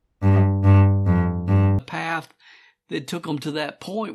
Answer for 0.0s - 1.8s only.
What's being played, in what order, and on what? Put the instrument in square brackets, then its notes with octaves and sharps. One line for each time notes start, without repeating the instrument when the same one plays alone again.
[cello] G2
G2
F2
G2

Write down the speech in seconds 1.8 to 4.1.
path that took them to that point.